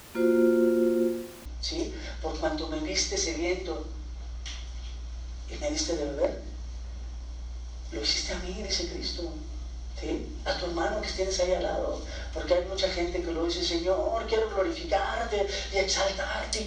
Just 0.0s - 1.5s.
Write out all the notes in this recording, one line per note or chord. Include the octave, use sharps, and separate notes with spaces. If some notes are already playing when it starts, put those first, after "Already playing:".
A#3 F4 F#4 C5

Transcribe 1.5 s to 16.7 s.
¿sí? Por cuanto me viste sediento y me diste de beber, lo hiciste a mí, dice Cristo. ¿Sí? A tu hermano que tienes ahí al lado. Porque hay mucha gente que lo dice, Señor, quiero glorificarte y exaltarte.